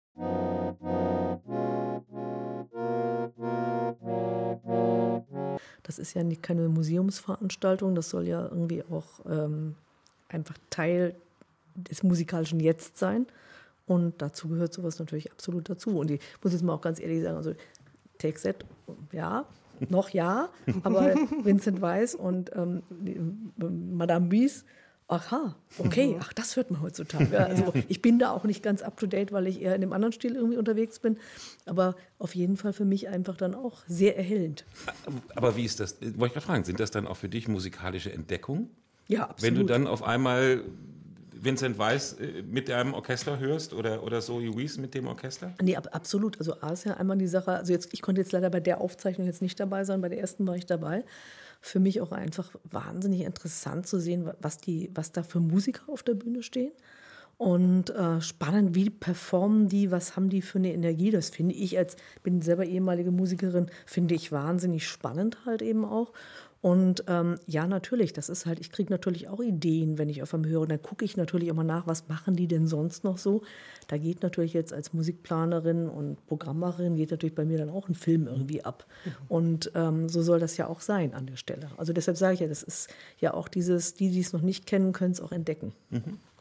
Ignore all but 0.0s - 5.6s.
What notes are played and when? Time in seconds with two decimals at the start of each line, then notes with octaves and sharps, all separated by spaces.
0.18 F#2 F3 B3 D#4
0.81 F#2 F3 B3 D#4
1.46 B2 G#3 C#4 F4
2.10 B2 G#3 C#4 F4
2.74 B2 A#3 F4 A#4
3.38 B2 A#3 F4 A#4
4.01 A#2 F#3 A#3
4.65 A#2 F#3 A#3
5.29 C#3 F#3 C#4